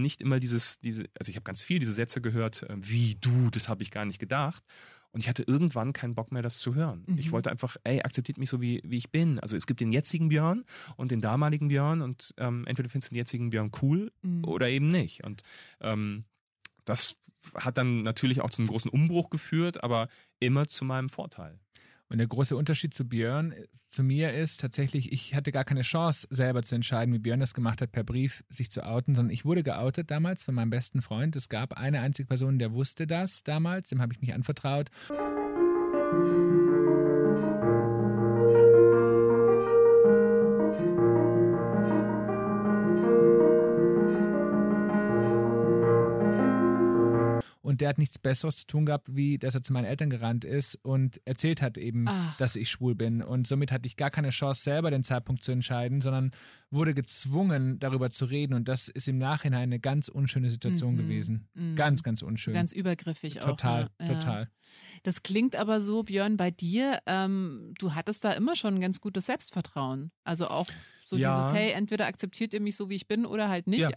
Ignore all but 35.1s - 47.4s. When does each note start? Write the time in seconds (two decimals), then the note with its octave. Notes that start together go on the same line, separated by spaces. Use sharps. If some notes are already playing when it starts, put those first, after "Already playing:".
Already playing: D4
35.19 G#4
35.37 G#4
35.56 F4
35.75 G#4
35.93 D4
36.12 F3
36.31 F3
36.50 F3
36.68 D3
36.87 D#4
37.06 D3
37.25 G#3
37.43 D#4
37.62 A#2
37.80 A#2
37.99 G#3
38.17 A#2
38.36 A#4
38.55 A#4
38.74 F4
38.92 A#3
39.11 F4
39.30 A#3
39.48 G4
39.66 A#4
39.85 A#4
40.04 G#3
40.22 A#4
40.42 G#3
40.59 D#4
40.79 F3
40.98 A#2
41.16 D#4
41.35 F3
41.53 A#2
41.72 G#3
41.90 D#4
42.09 D#4
42.28 G4
42.47 G#3
42.65 G#3
42.83 F3
43.03 A#3
43.21 F3
43.40 D#4
43.59 A#3
43.77 F3
43.96 G#3
44.15 G#3
44.33 D4
44.52 G#3
44.71 G#3
44.89 G#3
45.09 A#2
45.26 A#2
45.45 A#3
45.63 F3
45.82 A#2
46.01 A#2
46.20 G#3
46.39 C4
46.58 F4
46.75 F4
46.94 A#2
47.14 A#2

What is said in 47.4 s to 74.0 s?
und der hat nichts Besseres zu tun gehabt, wie dass er zu meinen Eltern gerannt ist und erzählt hat eben, Ach. dass ich schwul bin. Und somit hatte ich gar keine Chance, selber den Zeitpunkt zu entscheiden, sondern wurde gezwungen, darüber zu reden. Und das ist im Nachhinein eine ganz unschöne Situation mhm. gewesen. Mhm. Ganz, ganz unschön. Ganz übergriffig total, auch. Total, ne? Ja. total. Das klingt aber so, Björn, bei dir, ähm, du hattest da immer schon ein ganz gutes Selbstvertrauen. Also auch so ja. dieses, hey, entweder akzeptiert ihr mich so, wie ich bin oder halt nicht, ja.